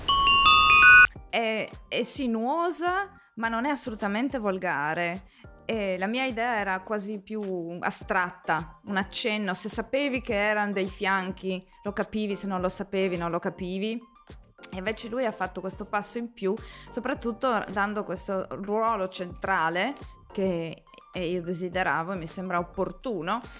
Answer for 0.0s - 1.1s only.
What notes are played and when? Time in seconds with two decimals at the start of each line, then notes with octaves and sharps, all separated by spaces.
0.08 C#6 F#7
0.27 F7
0.46 D#6 E7
0.70 D#7
0.82 F#6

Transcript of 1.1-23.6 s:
è, è sinuosa, ma non è assolutamente volgare. E la mia idea era quasi più astratta, un accenno, se sapevi che erano dei fianchi lo capivi, se non lo sapevi non lo capivi. E invece lui ha fatto questo passo in più, soprattutto dando questo ruolo centrale che io desideravo e mi sembra opportuno,